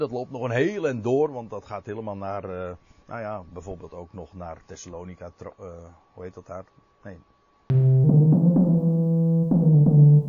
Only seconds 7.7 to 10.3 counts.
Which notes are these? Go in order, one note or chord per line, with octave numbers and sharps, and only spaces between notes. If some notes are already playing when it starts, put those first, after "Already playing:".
Already playing: C3
D#3
D3
D#3
E3
F3
F3
E3
E3
D#3
D3
D3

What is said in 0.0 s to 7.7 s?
Dat loopt nog een heel en door. Want dat gaat helemaal naar. Uh, nou ja, bijvoorbeeld ook nog naar Thessalonica. Uh, hoe heet dat daar? Nee.